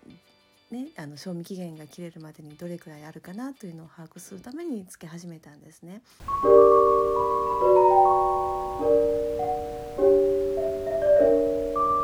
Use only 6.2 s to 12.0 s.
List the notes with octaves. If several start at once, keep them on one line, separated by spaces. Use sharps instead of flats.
C#6
D4 G4 A#4 D5 C#6
D6
C#6
C#6
C#6
B5
C#6
B5
F#4 B4 D5 B5
A#5
G5
C#6
D4 A#4 D5
F#5
D4 G4 C#5
E5
E5
D5
D4 A#4 C#5 E5
D6